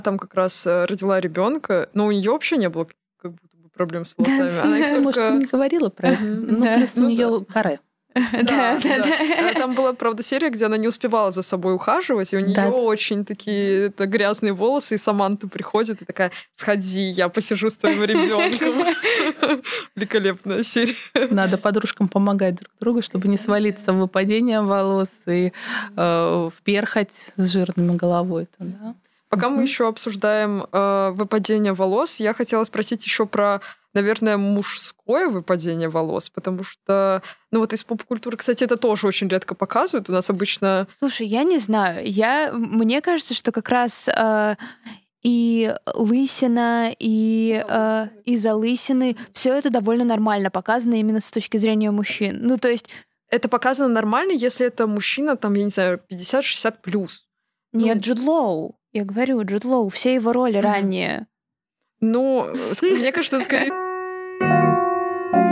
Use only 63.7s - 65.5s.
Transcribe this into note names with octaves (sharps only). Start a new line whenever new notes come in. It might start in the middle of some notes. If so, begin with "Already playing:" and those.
Already playing: F#4
D#3 G3 A#3 F#4
F4
F#4
F#3 A3 C#4 F4 F#4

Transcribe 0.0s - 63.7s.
там как раз э, родила ребенка, но у нее вообще не было как будто бы проблем с волосами. Она их только... Может, не говорила про это. Ну, плюс у ну нее каре. Да, да, да. Там была, правда, серия, где она не успевала за собой ухаживать, и у нее очень такие это, грязные волосы, и Саманта приходит и такая, сходи, я посижу с твоим ребенком. Великолепная серия. Надо подружкам помогать друг другу, чтобы не свалиться в выпадение волос и э, вперхать с жирными головой. Да? Пока мы еще обсуждаем э, выпадение волос, я хотела спросить еще про наверное, мужское выпадение волос, потому что, ну вот из поп-культуры, кстати, это тоже очень редко показывают. У нас обычно... Слушай, я не знаю. Я... Мне кажется, что как раз э, и лысина, и э, и залысины, все это довольно нормально показано именно с точки зрения мужчин. Ну, то есть... Это показано нормально, если это мужчина, там, я не знаю, 50-60 плюс. Нет, ну... Джуд Лоу. Я говорю, Джуд Лоу, все его роли mm-hmm. ранее ну, мне кажется, это скорее